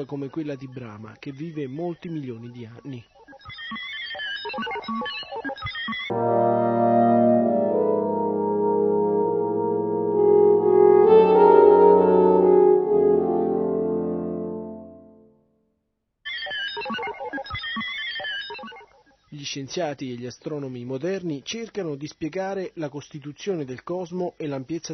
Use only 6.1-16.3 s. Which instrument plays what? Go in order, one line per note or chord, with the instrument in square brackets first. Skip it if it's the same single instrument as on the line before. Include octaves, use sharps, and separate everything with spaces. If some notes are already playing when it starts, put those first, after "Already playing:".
Already playing: [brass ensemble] A#2 G3 A#3
D#5 F5
G#2 F3 A#3 D5 E5
A4 B4
G#4 A#4
A2 F3 A#3
F#4 G#4
F#4 G#4
F#2 D#3 F#3 G4 A4
G#4 A#4
G#4 A#4
G4 A4
F#4 G#4
F2 D3 F3 A3 F#4 G#4
F4 G4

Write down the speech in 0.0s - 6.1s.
come quella di Brahma, che vive molti milioni di anni.